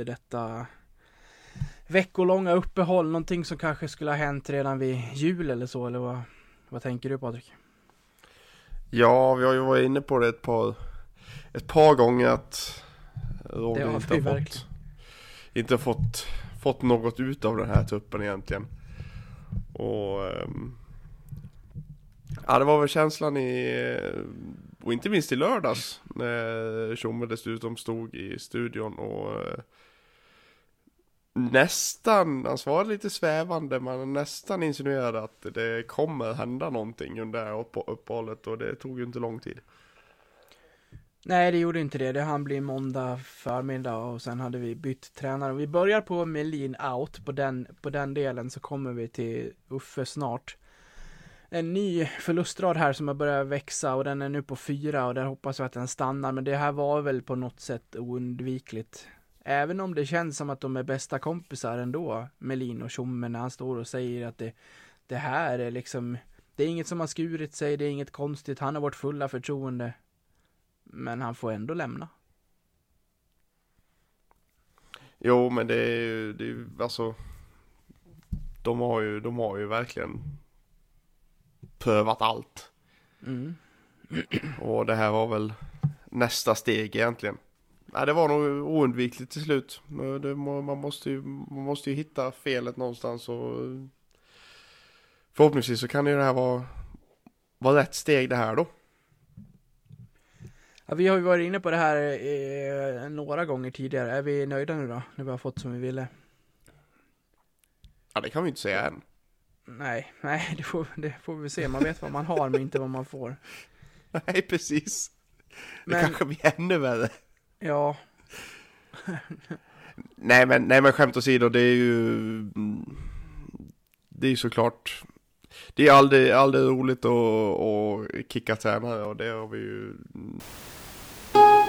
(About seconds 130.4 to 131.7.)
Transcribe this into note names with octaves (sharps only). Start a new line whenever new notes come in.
G#4 G#5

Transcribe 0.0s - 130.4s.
detta veckolånga uppehåll. Någonting som kanske skulle ha hänt redan vid jul eller så, eller vad, vad tänker du Patrik? Ja, vi har ju varit inne på det ett par, ett par gånger att Roger inte har fått, inte fått, fått något ut av den här truppen egentligen. Och ehm, ja, det var väl känslan i, och inte minst i lördags när Tjomme dessutom stod i studion och eh, nästan, han svarade lite svävande men nästan insinuerade att det kommer hända någonting under uppehållet och det tog ju inte lång tid. Nej, det gjorde inte det. Det hann bli måndag förmiddag och sen hade vi bytt tränare. Vi börjar på Melin out. På den, på den delen så kommer vi till Uffe snart. En ny förlustrad här som har börjat växa och den är nu på fyra och där hoppas jag att den stannar. Men det här var väl på något sätt oundvikligt. Även om det känns som att de är bästa kompisar ändå, Melin och Tjomme, när han står och säger att det, det här är liksom, det är inget som har skurit sig, det är inget konstigt, han har vårt fulla förtroende. Men han får ändå lämna. Jo, men det är ju, det är ju alltså. De har ju, de har ju verkligen prövat allt. Mm. Och det här var väl nästa steg egentligen. Nej, det var nog oundvikligt till slut. Det, man, måste ju, man måste ju hitta felet någonstans och förhoppningsvis så kan ju det här vara, vara rätt steg det här då. Ja, vi har ju varit inne på det här eh, några gånger tidigare. Är vi nöjda nu då? När vi har fått som vi ville? Ja, det kan vi inte säga än. Nej, nej, det får, det får vi se. Man vet vad man har men inte vad man får. Nej, precis. Det Men- kanske blir ännu värre. Ja, Nej men, nej men skämt åsido, det är ju... mm, Det är ju såklart... Det är aldrig, aldrig roligt att, att kicka tränare och det har vi ju...